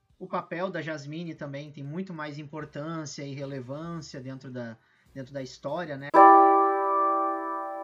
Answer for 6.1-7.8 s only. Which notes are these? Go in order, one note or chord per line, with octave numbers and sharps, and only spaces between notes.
E4 G4 D5